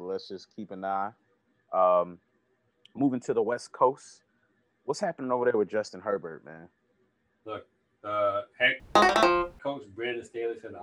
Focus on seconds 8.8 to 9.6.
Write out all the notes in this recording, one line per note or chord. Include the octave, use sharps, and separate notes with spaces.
G#3
F#4
G3
A3
F3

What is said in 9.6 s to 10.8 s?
coach Brandon Staley said the